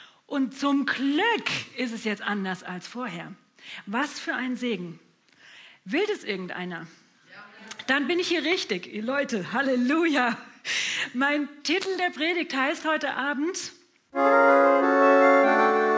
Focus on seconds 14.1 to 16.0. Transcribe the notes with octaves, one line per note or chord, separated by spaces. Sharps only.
C#4 F4 G#4
A4
A#4
B4
C5
C#4 F#4 A4
E5
F5
A3 D4 F#4 A4 G5
G5
G5